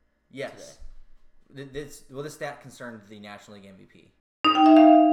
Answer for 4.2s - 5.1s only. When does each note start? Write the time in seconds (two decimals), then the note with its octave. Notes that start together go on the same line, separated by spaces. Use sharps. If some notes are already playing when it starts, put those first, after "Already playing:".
4.44 D#4
4.55 G5
4.66 E5
4.76 F5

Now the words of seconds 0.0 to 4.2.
Yes. Th- This well, this stat concerned the National League MVP.